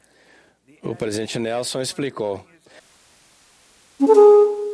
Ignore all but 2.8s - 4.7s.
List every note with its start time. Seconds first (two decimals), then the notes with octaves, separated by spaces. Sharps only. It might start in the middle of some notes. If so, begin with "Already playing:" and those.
4.00 C#4
4.08 A4
4.15 G#4